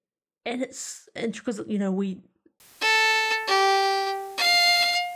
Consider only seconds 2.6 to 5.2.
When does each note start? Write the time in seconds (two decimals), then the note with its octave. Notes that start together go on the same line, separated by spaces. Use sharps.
2.81 A4
3.48 G4
4.38 F5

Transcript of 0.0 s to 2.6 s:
and it's because you know we